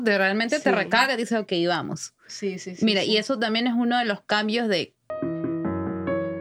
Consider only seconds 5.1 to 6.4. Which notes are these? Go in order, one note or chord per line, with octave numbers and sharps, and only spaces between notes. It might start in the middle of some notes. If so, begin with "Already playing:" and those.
Already playing: D#5
E3
E3
F#2
F#2
E3 C#5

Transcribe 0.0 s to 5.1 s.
te, realmente te Sí. recarga y dice, ok, vamos. Sí, sí, sí. Mira, sí. y eso también es uno de los cambios de